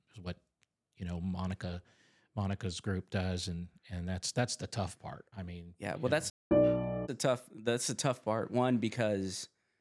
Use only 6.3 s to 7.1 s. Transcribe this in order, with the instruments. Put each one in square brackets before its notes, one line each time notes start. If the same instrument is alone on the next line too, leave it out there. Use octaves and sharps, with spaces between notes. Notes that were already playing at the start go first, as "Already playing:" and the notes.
[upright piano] B1 D5